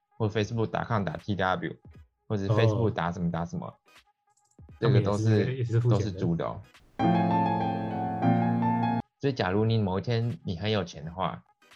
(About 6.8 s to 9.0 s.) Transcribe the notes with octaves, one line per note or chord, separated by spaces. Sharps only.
A2 F3 G5
G#5
A5
G#5
G5
F#5
A#2 F3 G5
G#5
A5
G#5